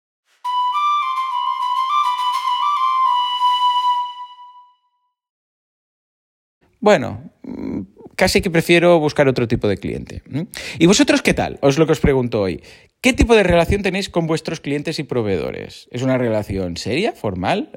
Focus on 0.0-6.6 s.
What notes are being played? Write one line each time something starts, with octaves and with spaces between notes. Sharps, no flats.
B5
D6
C6
C6
B5
C6
B5
C6
D6
B5
B5
C6
B5
D6
C6
B5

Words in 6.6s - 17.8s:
bueno, casi que prefiero buscar otro tipo de cliente. ¿Y vosotros qué tal? Os lo que os pregunto hoy. ¿Qué tipo de relación tenéis con vuestros clientes y proveedores? ¿Es una relación seria, formal?